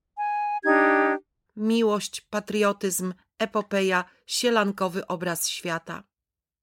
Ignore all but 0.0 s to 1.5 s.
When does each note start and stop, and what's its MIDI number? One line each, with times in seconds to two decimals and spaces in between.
0.18 0.60 80
0.64 1.13 62
0.64 1.13 63
0.64 1.13 67
0.64 1.13 92